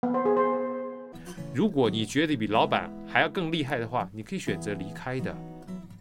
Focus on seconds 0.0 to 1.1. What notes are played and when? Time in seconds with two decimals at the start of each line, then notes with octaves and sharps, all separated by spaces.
0.03 B3
0.14 C5
0.25 G#4
0.37 C5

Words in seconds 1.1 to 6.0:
如果你觉得比老板还要更厉害的话，你可以选择离开的。